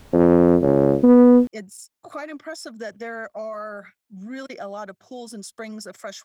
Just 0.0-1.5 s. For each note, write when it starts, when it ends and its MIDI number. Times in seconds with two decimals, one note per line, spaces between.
0.13 0.56 41
0.62 0.95 37
1.03 1.38 59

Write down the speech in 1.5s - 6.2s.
It's quite impressive that there are really a lot of pools and springs of fresh